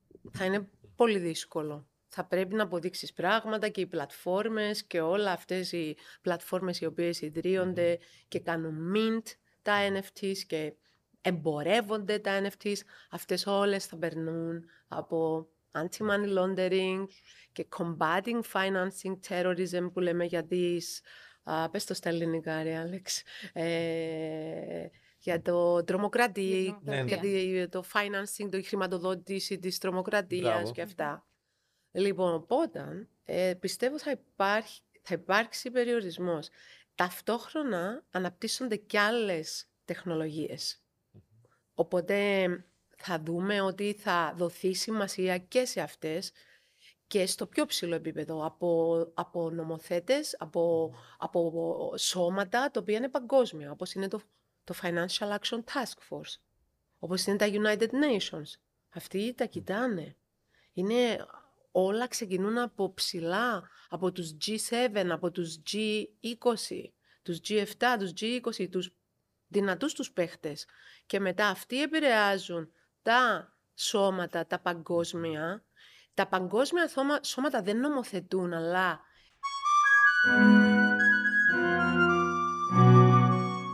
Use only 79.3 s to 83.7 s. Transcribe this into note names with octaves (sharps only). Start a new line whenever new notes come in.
C#6
D6
G#6
F#6
G#2 G#3 B3
G#6
F#6
G#6
F2 F3 B3 F4 F#6
F6
F6
D6
B2 F#3 C#4 F#4
C#6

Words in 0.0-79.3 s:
θα είναι πολύ δύσκολο. Θα πρέπει να αποδείξεις πράγματα και οι πλατφόρμες και όλα αυτές οι πλατφόρμες οι οποίες ιδρύονται και κάνουν mint τα NFTs και εμπορεύονται τα NFTs, αυτές όλες θα περνούν από anti-money laundering και combating financing terrorism που λέμε για τις, α, πες το στα ελληνικά ρε Άλεξ, ε, για το τρομοκρατία, Ναι, ναι. για τη- το financing, το η χρηματοδότηση της τρομοκρατίας Μπράβο. και αυτά. Λοιπόν, οπότε ε, πιστεύω θα, υπάρχει, θα υπάρξει περιορισμός. Ταυτόχρονα αναπτύσσονται και άλλες τεχνολογίες. Οπότε θα δούμε ότι θα δοθεί σημασία και σε αυτές και στο πιο ψηλό επίπεδο από, από νομοθέτες, από, από σώματα τα οποία είναι παγκόσμια, όπως είναι το, το Financial Action Task Force, όπως είναι τα United Nations. Αυτοί τα κοιτάνε. Είναι, όλα ξεκινούν από ψηλά, από τους G7, από τους G20, τους G7, τους G20, τους δυνατούς τους παίχτες. Και μετά αυτοί επηρεάζουν τα σώματα, τα παγκόσμια. Τα παγκόσμια θώμα- σώματα δεν νομοθετούν, αλλά